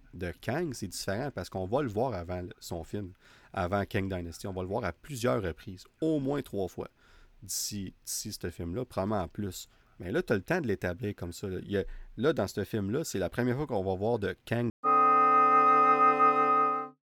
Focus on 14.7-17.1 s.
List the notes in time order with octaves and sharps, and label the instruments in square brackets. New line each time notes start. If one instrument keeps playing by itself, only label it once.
[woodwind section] D3 C4 D#6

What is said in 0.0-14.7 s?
de Kang, c'est différent parce qu'on va le voir avant son film, avant Kang Dynasty. On va le voir à plusieurs reprises, au moins trois fois d'ici ce film-là, probablement en plus. Mais là, tu as le temps de l'établir comme ça. Là, dans ce film-là, c'est la première fois qu'on va voir de Kang